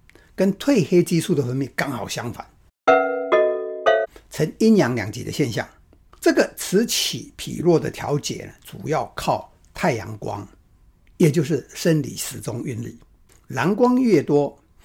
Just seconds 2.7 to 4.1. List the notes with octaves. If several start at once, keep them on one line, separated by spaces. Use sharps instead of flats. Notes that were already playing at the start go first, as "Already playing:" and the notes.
C#4 A#4 B4 E5 F#5
F#4 A4 D#5
A4 C5 C#5 E5 F5